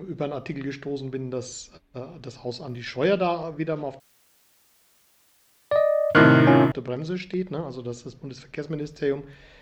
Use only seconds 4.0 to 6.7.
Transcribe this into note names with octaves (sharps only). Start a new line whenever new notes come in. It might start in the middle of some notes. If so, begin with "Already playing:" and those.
D5 D#5
A2 C3 D#3 D#4 F6 F#6
C#4 F4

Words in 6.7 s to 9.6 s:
der Bremse steht. Ne? Also dass das Bundesverkehrsministerium